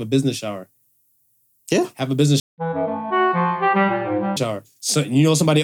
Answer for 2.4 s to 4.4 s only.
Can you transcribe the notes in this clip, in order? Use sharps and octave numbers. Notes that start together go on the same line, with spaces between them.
E3
F#2
A3
F#4
F3
G4
G3
A#2
G#2
G3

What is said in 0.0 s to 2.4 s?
business shower. Yeah. Have a business